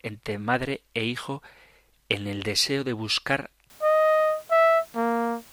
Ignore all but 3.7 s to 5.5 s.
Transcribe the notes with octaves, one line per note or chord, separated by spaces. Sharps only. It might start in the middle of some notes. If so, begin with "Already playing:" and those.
D#5
E5
A#3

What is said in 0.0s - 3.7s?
entre madre e hijo en el deseo de buscar